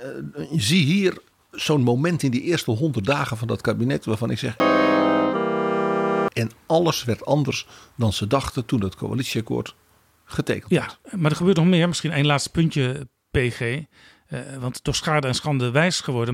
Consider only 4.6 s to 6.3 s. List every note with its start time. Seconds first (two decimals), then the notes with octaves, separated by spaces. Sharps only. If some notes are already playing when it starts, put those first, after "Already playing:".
Already playing: G#2 E3 G3 C4 D#4 C#5
5.32 E3 G3 A#3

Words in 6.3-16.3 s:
en alles werd anders dan ze dachten toen het coalitieakkoord getekend Ja, werd. maar er gebeurt nog meer. Misschien één laatste puntje, PG. Eh, want door schade en schande wijs geworden.